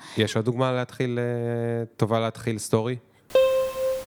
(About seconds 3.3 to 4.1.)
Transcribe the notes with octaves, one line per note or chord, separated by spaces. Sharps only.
C5